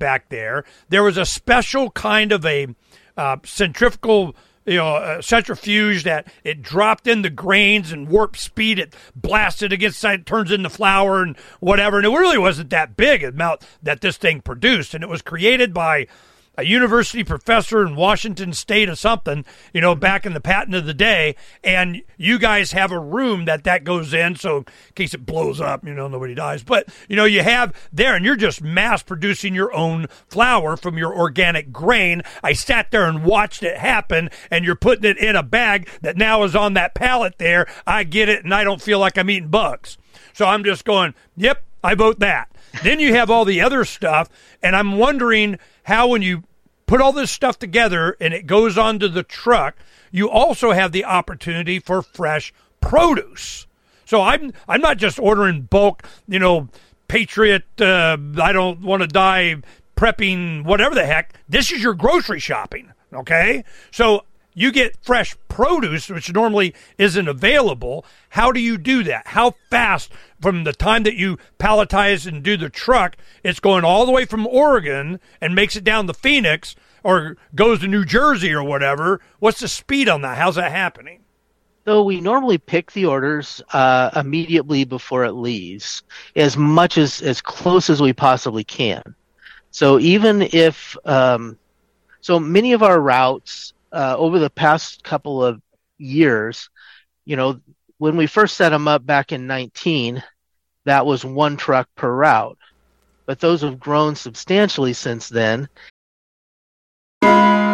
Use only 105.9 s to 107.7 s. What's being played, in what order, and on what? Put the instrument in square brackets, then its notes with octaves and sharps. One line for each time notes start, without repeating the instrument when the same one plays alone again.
[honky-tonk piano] G#3 F4 [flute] B5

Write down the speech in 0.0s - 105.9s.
back there. There was a special kind of a uh, centrifugal you know, uh, centrifuge that it dropped in the grains and warp speed. It blasted against it, turns into flour and whatever. And it really wasn't that big amount that this thing produced. And it was created by a university professor in Washington State or something, you know, back in the patent of the day, and you guys have a room that that goes in, so in case it blows up, you know, nobody dies. But you know, you have there, and you're just mass producing your own flour from your organic grain. I sat there and watched it happen, and you're putting it in a bag that now is on that pallet there. I get it, and I don't feel like I'm eating bugs. So I'm just going, yep, I vote that. then you have all the other stuff, and I'm wondering how when you put all this stuff together and it goes onto the truck, you also have the opportunity for fresh produce. So I'm I'm not just ordering bulk, you know, Patriot. Uh, I don't want to die prepping whatever the heck. This is your grocery shopping. Okay, so you get fresh produce, which normally isn't available. How do you do that? How fast from the time that you palletize and do the truck, it's going all the way from Oregon and makes it down to Phoenix or goes to New Jersey or whatever? What's the speed on that? How's that happening? So we normally pick the orders uh, immediately before it leaves, as much as as close as we possibly can. So even if um, so, many of our routes uh, over the past couple of years, you know, when we first set them up back in 19, that was one truck per route. But those have grown substantially since then.